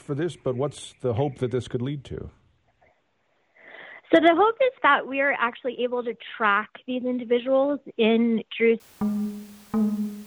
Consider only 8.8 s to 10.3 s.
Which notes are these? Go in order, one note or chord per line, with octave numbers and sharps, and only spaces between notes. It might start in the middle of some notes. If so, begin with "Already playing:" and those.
G#3
A3
G#3